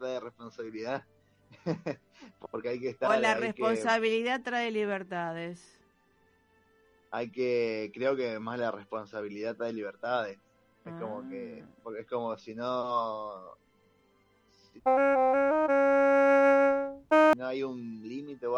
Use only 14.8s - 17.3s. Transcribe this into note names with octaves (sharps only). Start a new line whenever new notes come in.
C4
C#4
C4
C#4
D#4
C#4
D#4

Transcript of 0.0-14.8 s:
trae responsabilidad. Porque hay que estar... O la responsabilidad trae libertades. Hay que, creo que más la responsabilidad trae libertades. Es como que, ah. porque es como si no, si